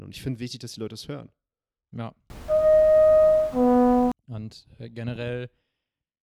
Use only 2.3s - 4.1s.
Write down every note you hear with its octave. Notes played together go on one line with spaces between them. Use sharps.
D#5
B3